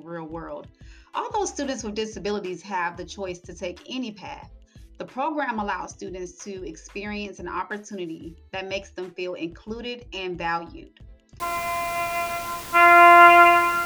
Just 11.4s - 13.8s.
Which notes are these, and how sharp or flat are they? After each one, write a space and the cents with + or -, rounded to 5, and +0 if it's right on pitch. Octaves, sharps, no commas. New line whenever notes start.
F4 -30
F4 -15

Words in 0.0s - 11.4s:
real world. Although students with disabilities have the choice to take any path, the program allows students to experience an opportunity that makes them feel included and valued.